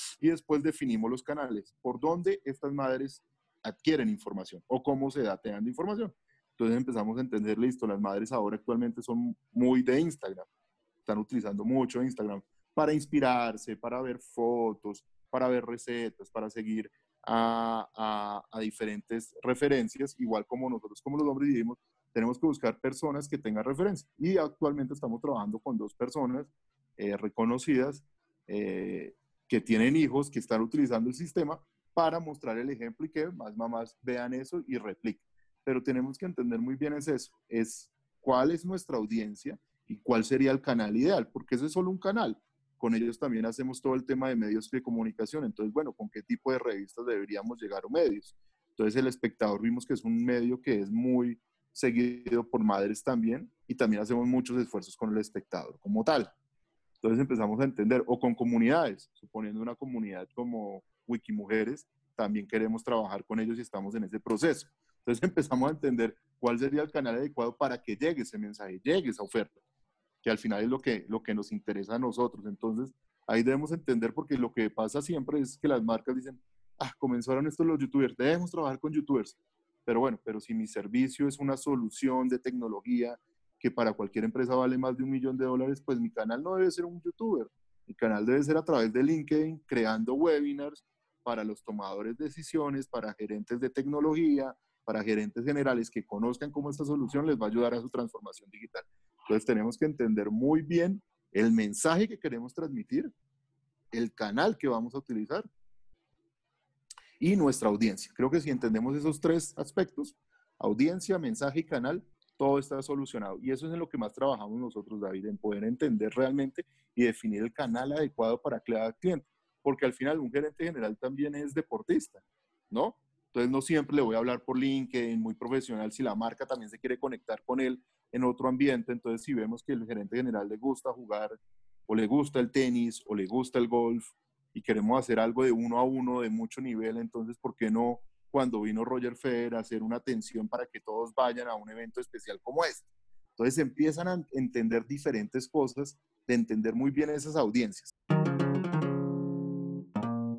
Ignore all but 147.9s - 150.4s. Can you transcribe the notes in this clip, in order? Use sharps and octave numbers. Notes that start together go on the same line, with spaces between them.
D#3 F#3
C#3 F3
C#3 F3
F#3
F3
D#3
C#3 F3
G#2
A#2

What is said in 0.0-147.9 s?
y después definimos los canales por donde estas madres adquieren información o cómo se datean de información. Entonces empezamos a entender, listo, las madres ahora actualmente son muy de Instagram, están utilizando mucho Instagram para inspirarse, para ver fotos, para ver recetas, para seguir a, a, diferentes referencias, igual como nosotros como los hombres dijimos, tenemos que buscar personas que tengan referencia. Y actualmente estamos trabajando con dos personas eh, reconocidas eh, que tienen hijos, que están utilizando el sistema para mostrar el ejemplo y que más mamás vean eso y repliquen. Pero tenemos que entender muy bien es eso, es cuál es nuestra audiencia y cuál sería el canal ideal, porque eso es solo un canal. Con ellos también hacemos todo el tema de medios de comunicación. Entonces, bueno, ¿con qué tipo de revistas deberíamos llegar o medios? Entonces, el espectador vimos que es un medio que es muy seguido por madres también, y también hacemos muchos esfuerzos con el espectador como tal. Entonces empezamos a entender, o con comunidades, suponiendo una comunidad como Wikimujeres, también queremos trabajar con ellos y estamos en ese proceso. Entonces empezamos a entender cuál sería el canal adecuado para que llegue ese mensaje, llegue esa oferta, que al final es lo que, lo que nos interesa a nosotros. Entonces ahí debemos entender porque lo que pasa siempre es que las marcas dicen, ah, comenzaron estos los youtubers, debemos trabajar con youtubers. Pero bueno, pero si mi servicio es una solución de tecnología que para cualquier empresa vale más de un millón de dólares, pues mi canal no debe ser un youtuber. Mi canal debe ser a través de LinkedIn, creando webinars para los tomadores de decisiones, para gerentes de tecnología, para gerentes generales que conozcan cómo esta solución les va a ayudar a su transformación digital. Entonces tenemos que entender muy bien el mensaje que queremos transmitir, el canal que vamos a utilizar y nuestra audiencia. Creo que si entendemos esos tres aspectos, audiencia, mensaje y canal, todo está solucionado. Y eso es en lo que más trabajamos nosotros, David, en poder entender realmente y definir el canal adecuado para cada cliente. Porque al final un gerente general también es deportista, ¿no? Entonces no siempre le voy a hablar por LinkedIn, muy profesional, si la marca también se quiere conectar con él en otro ambiente. Entonces si vemos que el gerente general le gusta jugar o le gusta el tenis o le gusta el golf y queremos hacer algo de uno a uno de mucho nivel, entonces, ¿por qué no cuando vino Roger Federer a hacer una atención para que todos vayan a un evento especial como este? Entonces empiezan a entender diferentes cosas, de entender muy bien esas audiencias.